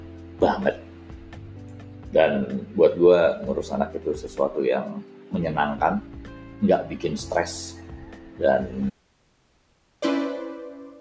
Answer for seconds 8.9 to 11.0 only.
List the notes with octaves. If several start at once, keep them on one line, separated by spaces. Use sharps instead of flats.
C#4 E4 B4 C5 D5